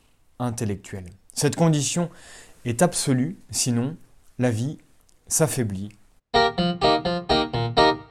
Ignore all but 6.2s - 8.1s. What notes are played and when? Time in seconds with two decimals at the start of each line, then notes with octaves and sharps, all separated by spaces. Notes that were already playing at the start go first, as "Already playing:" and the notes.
6.34 A#3 G4 A#4
6.58 F3
6.82 A#3 D#4 G4
7.05 F3
7.29 A#3 D#4 G4
7.54 A#2
7.77 A#3 D#4 G4 A#4